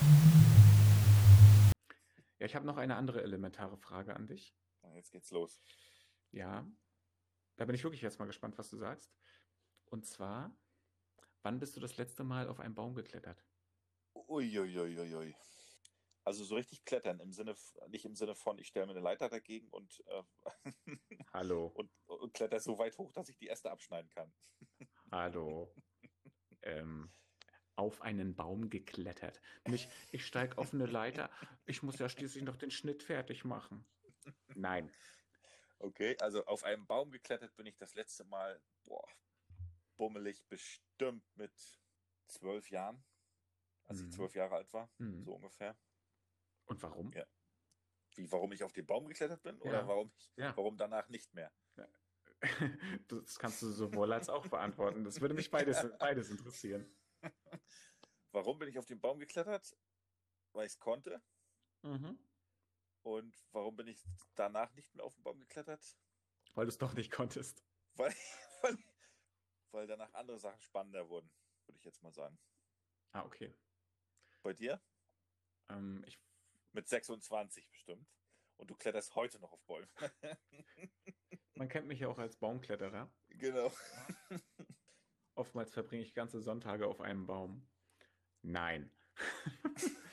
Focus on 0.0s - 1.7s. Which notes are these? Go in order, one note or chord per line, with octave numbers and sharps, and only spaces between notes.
D3
D#3
D#3
A#2
G#2
G2
G#2